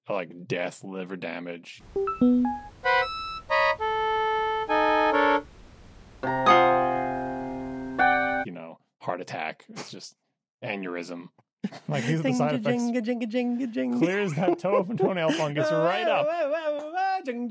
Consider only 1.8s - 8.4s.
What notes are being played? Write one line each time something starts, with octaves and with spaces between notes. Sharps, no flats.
G4
E6
B3
G#5
B4 C5 F#5 B5
E6
C#5 D#5 A#5 B5
A4
D#4 A4 G#5
D4 A4 A#4 C#5
C3 A#5
F4 C5 F#5 G#5 D#6
D5 F#5 G5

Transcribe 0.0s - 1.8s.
are like death, liver damage,